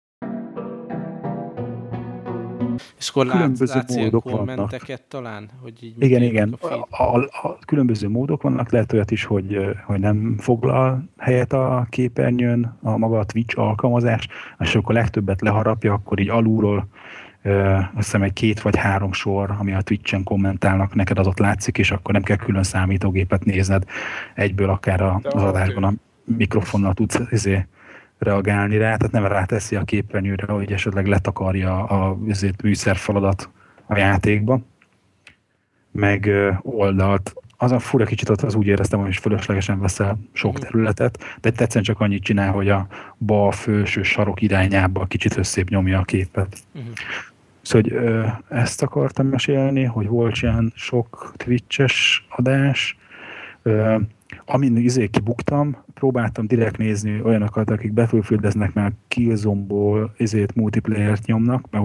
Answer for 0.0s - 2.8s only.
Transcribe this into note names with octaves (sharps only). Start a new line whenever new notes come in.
C#3 E3 G3 A#3
C#3 E3 G3 A#3
C#3 E3 G3 A#3
C#3 E3 G3 A#3
A#2 F#3 B3
A#2 F#3 B3
A#2 F#3 B3
A#2 F#3 B3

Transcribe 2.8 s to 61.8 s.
és akkor látsz, látsz ilyen kommenteket vannak. talán? Hogy így igen, igen. A, a, a, különböző módok vannak, lehet olyat is, hogy, hogy nem foglal helyet a képernyőn a maga a Twitch alkalmazás, és akkor legtöbbet leharapja, akkor így alulról azt hiszem egy két vagy három sor, ami a Twitch-en kommentálnak, neked az ott látszik, és akkor nem kell külön számítógépet nézned, egyből akár a, az adásban a mikrofonnal tudsz ezért reagálni rá, tehát nem ráteszi a képernyőre, hogy esetleg letakarja a azért műszerfaladat a játékba, meg oldalt. Az a fura kicsit ott az úgy éreztem, hogy fölöslegesen veszel sok területet, de tetszene csak annyit csinál, hogy a bal felső sarok irányába kicsit összép nyomja a képet. Uh-huh. Szóval, hogy ö, ezt akartam mesélni, hogy volt ilyen sok Twitches adás, ö, amin izé kibuktam, próbáltam direkt nézni olyanokat, akik battlefield mert Killzone-ból izét multiplayer-t nyomnak, mert